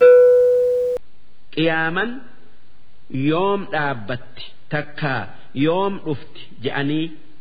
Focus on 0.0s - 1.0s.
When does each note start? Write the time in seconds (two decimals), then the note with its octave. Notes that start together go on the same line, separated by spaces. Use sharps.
0.01 B4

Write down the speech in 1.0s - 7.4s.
qiyaaman yoom dhaabbatti takkaa yoom dhufti je'anii